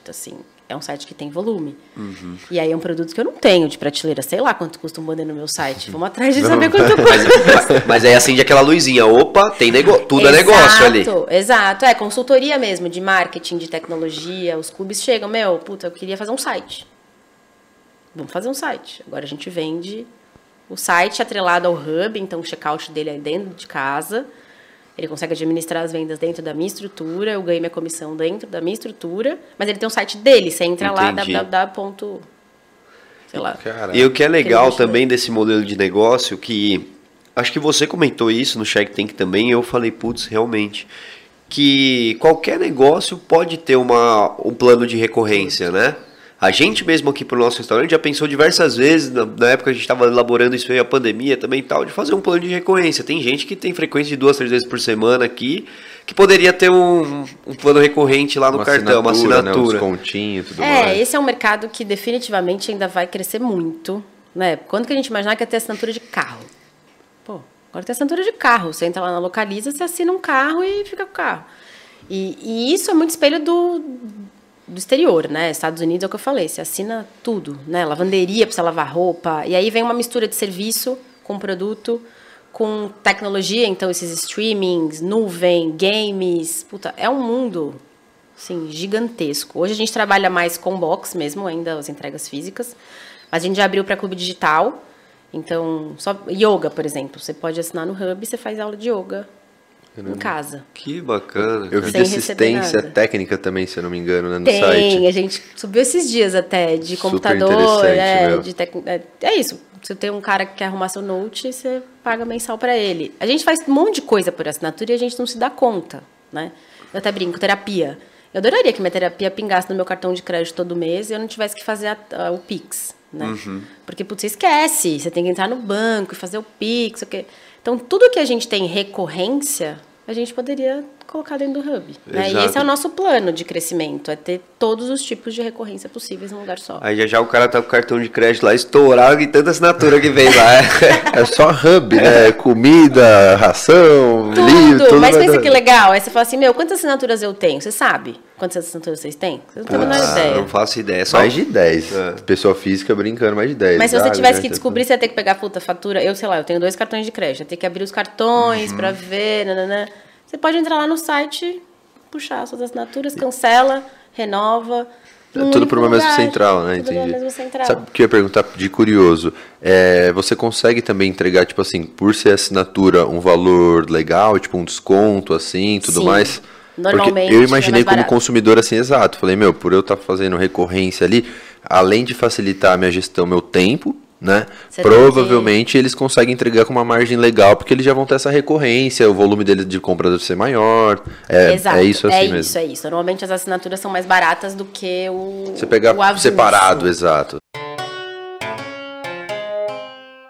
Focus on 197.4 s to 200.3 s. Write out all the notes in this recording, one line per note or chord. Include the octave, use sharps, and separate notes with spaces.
D3
F#4
A2
C#4
F3
G#3
C4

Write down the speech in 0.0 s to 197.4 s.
Então, assim, é um site que tem volume. Uhum. E aí é um produto que eu não tenho de prateleira. Sei lá quanto custa um banner no meu site. Vamos atrás de saber quanto custa. mas- mas aí acende aquela luzinha. Opa, tem nego... tudo é negócio ali. Exato, Exato, é consultoria mesmo, de marketing, de tecnologia. Os clubes chegam, meu, puta, eu queria fazer um site. Vamos fazer um site. Agora a gente vende o site atrelado ao hub, então o checkout dele é dentro de casa. Ele consegue administrar as vendas dentro da minha estrutura, eu ganho minha comissão dentro da minha estrutura, mas ele tem um site dele, você entra Entendi. lá, www. sei lá. Cara, E o que é legal Aquele também desse modelo de negócio, que acho que você comentou isso no Shark Tank também, e eu falei, putz, realmente, que qualquer negócio pode ter uma, um plano de recorrência, né? A gente mesmo aqui pro nosso restaurante já pensou diversas vezes, na, na época a gente estava elaborando isso aí, a pandemia também e tal, de fazer um plano de recorrência. Tem gente que tem frequência de duas, três vezes por semana aqui, que poderia ter um, um plano recorrente lá no cartão, uma Né, um assinatura. descontinho e tudo É, mais. esse é um mercado que definitivamente ainda vai crescer muito. Né? Quando que a gente imaginar que ia ter assinatura de carro? Pô, agora tem assinatura de carro. Você entra lá na Localiza, você assina um carro e fica com o carro. E, e isso é muito espelho do, do exterior, né? Estados Unidos é o que eu falei, você assina tudo, né? Lavanderia para você lavar roupa. E aí vem uma mistura de serviço com produto, com tecnologia, então esses streamings, nuvem, games. Puta, é um mundo Sim, gigantesco. Hoje a gente trabalha mais com box mesmo, ainda as entregas físicas. Mas a gente já abriu para clube digital. Então, só yoga, por exemplo. Você pode assinar no Hub e você faz aula de yoga em casa. Que bacana. Eu vi Sem de receber assistência técnica também, se eu não me engano, né, no Tem, site. a gente subiu esses dias até, de Super computador, é, de tec... é, é isso. Se tem um cara que quer arrumar seu note, você paga mensal para ele. A gente faz um monte de coisa por assinatura e a gente não se dá conta, né? Eu até brinco, terapia. Eu adoraria que minha terapia pingasse no meu cartão de crédito todo mês e eu não tivesse que fazer a- a- o Pix, né? Porque, putz, você esquece, você tem que entrar no banco e fazer o Pix, o quê. Então, tudo que a gente tem recorrência, a gente poderia colocar dentro do Hub. Né? E esse é o nosso plano de crescimento, é ter todos os tipos de recorrência possíveis num lugar só. Aí já já o cara tá com o cartão de crédito lá estourado e tanta assinatura que vem lá. É só hub, né? Comida, ração, Tudo, livro, tudo. mas pensa dar- que legal. Aí você fala assim, meu, quantas assinaturas eu tenho? Você sabe quantas assinaturas vocês têm? Você não tem a menor Ah, ideia. não faço ideia. Só Mais de 10. É. Pessoa física brincando, mais de 10. Mas se você sabe, tivesse né? que descobrir, você ia ter que pegar, puta, fatura. Eu sei lá, eu tenho dois cartões de crédito. Eu tenho que abrir os cartões Uhum. pra ver, nananã. Você pode entrar lá no site, puxar suas assinaturas, cancela, renova. É tudo por uma mesma central, né? Tudo Entendi. mesma central. Sabe o que eu ia perguntar de curioso? É, você consegue também entregar, tipo assim, por ser assinatura, um valor legal, tipo um desconto, assim, tudo Sim. mais? Normalmente, Porque eu é imaginei mais como consumidor assim, exato. Falei, meu, por eu estar fazendo recorrência ali, além de facilitar a minha gestão, meu tempo, né? Tem provavelmente eles conseguem entregar com uma margem legal, porque eles já vão ter essa recorrência, o volume dele de compra deve ser maior. É, Exato. é isso assim é mesmo. isso, é isso. Normalmente as assinaturas são mais baratas do que o. Você pegar o avulso, separado, exato.